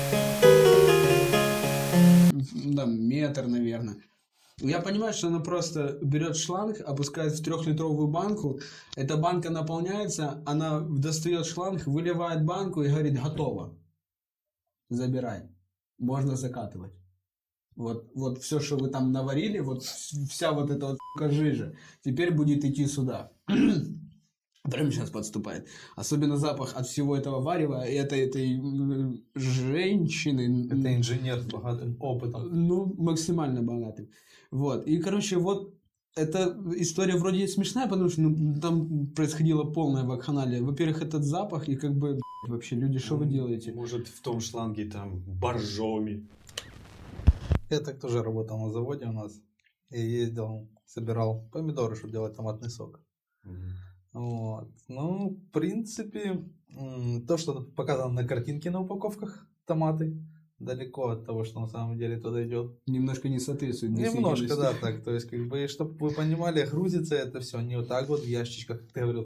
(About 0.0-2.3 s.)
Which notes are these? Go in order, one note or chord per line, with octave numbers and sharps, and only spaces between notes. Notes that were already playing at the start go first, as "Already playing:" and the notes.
Already playing: C#3
G#3
D#2 G#4 B4
F#4 A#4
D#2
F4 G#4
C#3
F4
G#3 F4 G#4
C#3
F3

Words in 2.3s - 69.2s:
там, метр, наверное. Я понимаю, что она просто берет шланг, опускает в трехлитровую банку, эта банка наполняется, она достает шланг, выливает банку и говорит, готово. Забирай. Можно закатывать. Вот, вот все, что вы там наварили, вот вся вот эта вот жижа, теперь будет идти сюда. Прямо сейчас подступает. Особенно запах от всего этого варева и этой, этой женщины. Это инженер с богатым опытом. Ну, максимально богатым. Вот. И, короче, вот эта история вроде и смешная, потому что ну, там происходила полная вакханалия. Во-первых, этот запах, и как бы, вообще, люди, что вы делаете? Может, в том шланге там боржоми. Я так тоже работал на заводе у нас. И ездил, собирал помидоры, чтобы делать томатный сок. Вот. Ну, в принципе, то, что показано на картинке на упаковках, томаты, далеко от того, что на самом деле туда идет. Немножко не соответствует Немножко, да, так. То есть, как бы, чтобы вы понимали, грузится это все не вот так вот в ящичках, как ты говорил.